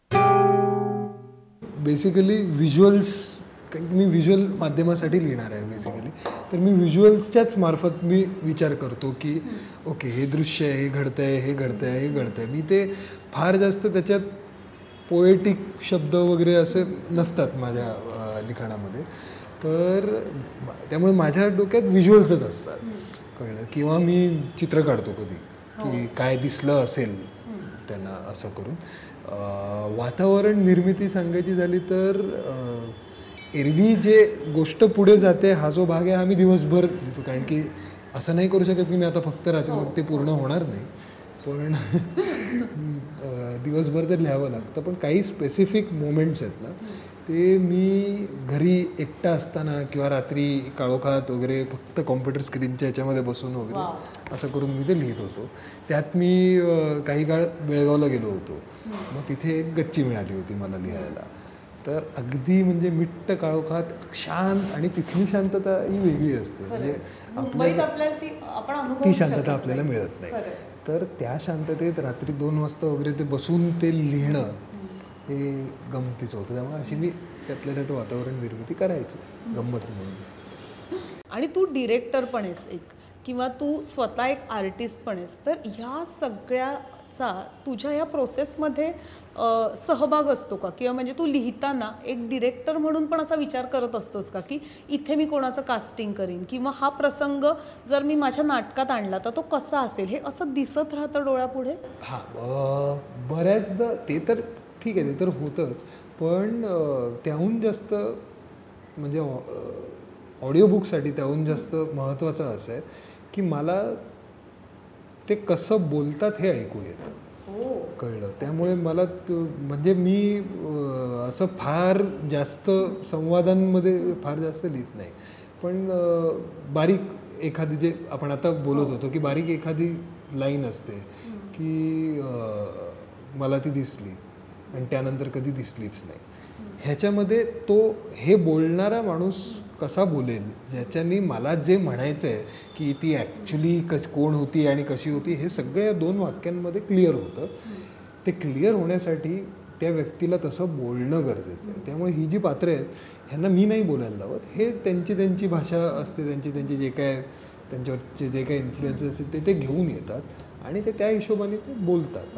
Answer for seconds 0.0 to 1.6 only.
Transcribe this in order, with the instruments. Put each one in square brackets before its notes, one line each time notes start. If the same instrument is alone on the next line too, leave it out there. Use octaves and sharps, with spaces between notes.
[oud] B2 G#3 G4